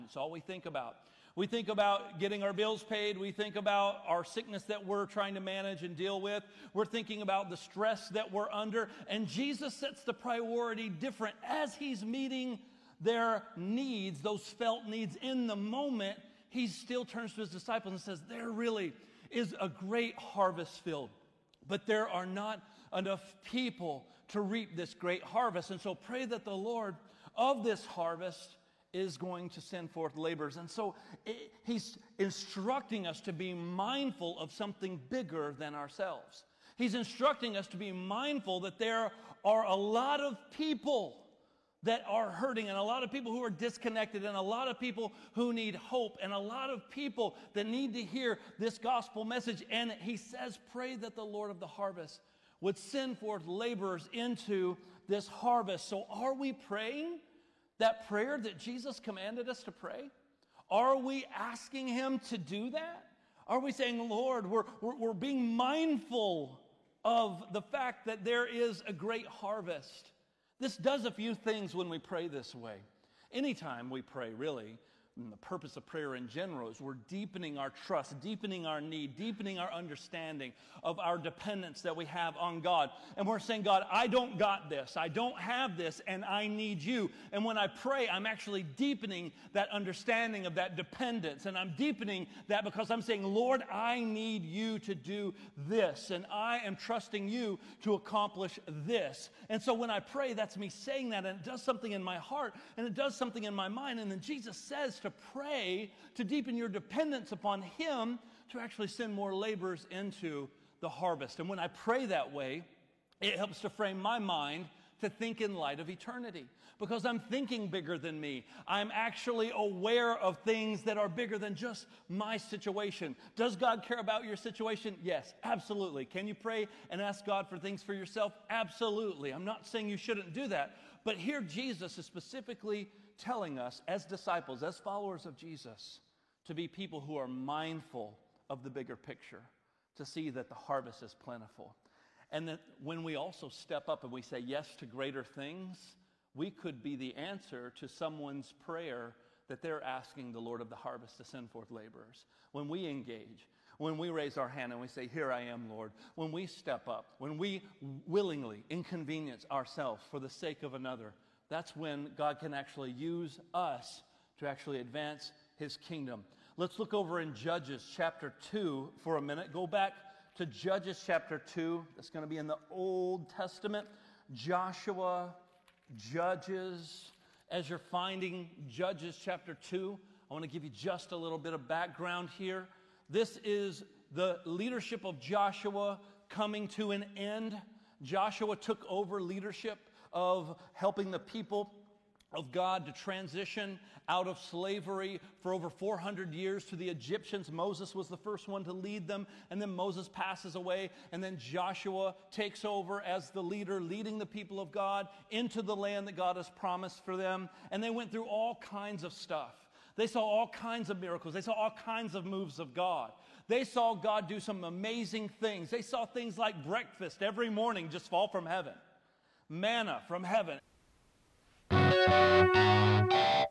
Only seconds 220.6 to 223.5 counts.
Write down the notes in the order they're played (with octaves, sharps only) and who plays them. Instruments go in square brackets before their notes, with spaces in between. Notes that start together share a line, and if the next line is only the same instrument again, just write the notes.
[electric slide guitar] G2 C#3 [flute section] F#4
[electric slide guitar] C#5
F#2 D5
G#2 A#5
D5 E5 G5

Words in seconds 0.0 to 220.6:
It's all we think about. We think about getting our bills paid. We think about our sickness that we're trying to manage and deal with. We're thinking about the stress that we're under. And Jesus sets the priority different as he's meeting their needs, those felt needs in the moment. He still turns to his disciples and says, There really is a great harvest field, but there are not enough people to reap this great harvest. And so pray that the Lord of this harvest is going to send forth laborers. And so it, he's instructing us to be mindful of something bigger than ourselves. He's instructing us to be mindful that there are a lot of people that are hurting, and a lot of people who are disconnected, and a lot of people who need hope, and a lot of people that need to hear this gospel message. And he says, Pray that the Lord of the harvest would send forth laborers into this harvest. So, are we praying? That prayer that Jesus commanded us to pray? Are we asking Him to do that? Are we saying, Lord, we're, we're, we're, being mindful of the fact that there is a great harvest? This does a few things when we pray this way. Anytime we pray, really, and the purpose of prayer in general is we're deepening our trust, deepening our need, deepening our understanding of our dependence that we have on God. And we're saying, God, I don't got this. I don't have this, and I need you. And when I pray, I'm actually deepening that understanding of that dependence. And I'm deepening that because I'm saying, Lord, I need you to do this. And I am trusting you to accomplish this. And so when I pray, that's me saying that, and it does something in my heart, and it does something in my mind. And then Jesus says to to pray to deepen your dependence upon Him to actually send more laborers into the harvest. And when I pray that way, it helps to frame my mind to think in light of eternity because I'm thinking bigger than me. I'm actually aware of things that are bigger than just my situation. Does God care about your situation? Yes, absolutely. Can you pray and ask God for things for yourself? Absolutely. I'm not saying you shouldn't do that, but here Jesus is specifically telling us, as disciples, as followers of Jesus, to be people who are mindful of the bigger picture, to see that the harvest is plentiful. And that when we also step up and we say yes to greater things, we could be the answer to someone's prayer that they're asking the Lord of the harvest to send forth laborers. When we engage, when we raise our hand and we say, Here I am, Lord, when we step up, when we willingly inconvenience ourselves for the sake of another, that's when God can actually use us to actually advance his kingdom. Let's look over in Judges chapter 2 for a minute. Go back to Judges chapter 2. That's going to be in the Old Testament. Joshua, Judges. As you're finding Judges chapter 2, I want to give you just a little bit of background here. This is the leadership of Joshua coming to an end. Joshua took over leadership of helping the people of God to transition out of slavery for over 400 years to the Egyptians. Moses was the first one to lead them, and then Moses passes away, and then Joshua takes over as the leader, leading the people of God into the land that God has promised for them. And they went through all kinds of stuff. They saw all kinds of miracles, they saw all kinds of moves of God. They saw God do some amazing things. They saw things like breakfast every morning just fall from heaven manna from heaven.